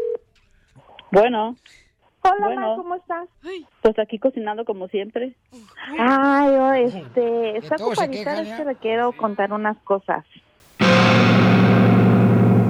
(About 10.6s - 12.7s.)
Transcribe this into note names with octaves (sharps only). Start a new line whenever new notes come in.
G2 A#2 F#3 C5